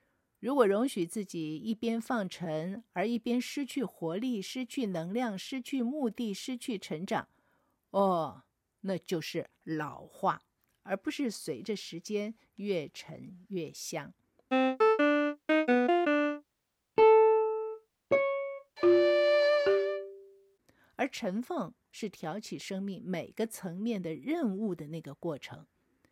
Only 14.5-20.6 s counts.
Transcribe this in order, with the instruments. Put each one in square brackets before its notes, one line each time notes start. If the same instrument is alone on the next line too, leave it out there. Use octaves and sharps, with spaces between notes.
[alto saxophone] C4
A4
D4
D#4
B3
F4
D4
[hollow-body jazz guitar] A4
C#5
[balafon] F4 [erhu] D5
[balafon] G4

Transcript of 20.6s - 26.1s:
而尘封是挑起生命每个层面的任务的那个过程。